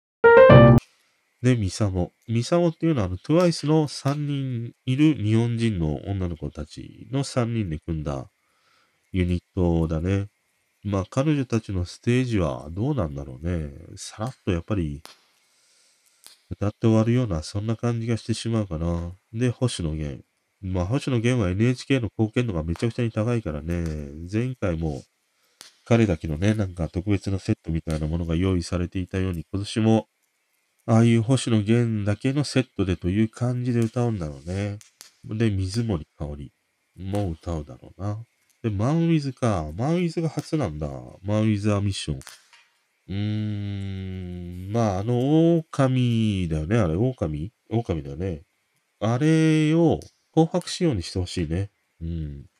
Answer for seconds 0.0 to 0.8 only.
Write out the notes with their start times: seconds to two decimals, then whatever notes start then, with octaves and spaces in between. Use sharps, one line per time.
0.24 A#4
0.37 C5
0.49 C2 A#2 G3 D5